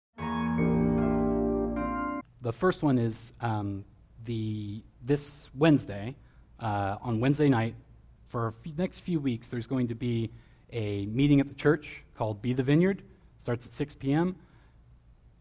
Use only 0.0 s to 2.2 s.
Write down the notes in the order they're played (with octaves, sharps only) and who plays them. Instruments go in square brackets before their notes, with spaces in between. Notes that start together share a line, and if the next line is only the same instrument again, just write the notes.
[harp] E2 A#5 [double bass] A#3 [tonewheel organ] G#5 C#6
[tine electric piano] A1 [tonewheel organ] D4 G4 [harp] C#7
[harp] F4 E5
[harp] C4 [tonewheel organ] D4 F5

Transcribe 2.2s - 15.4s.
the first one is um, the this Wednesday uh, on Wednesday night for the next few weeks. There's going to be a meeting at the church called Be the Vineyard. Starts at 6 p.m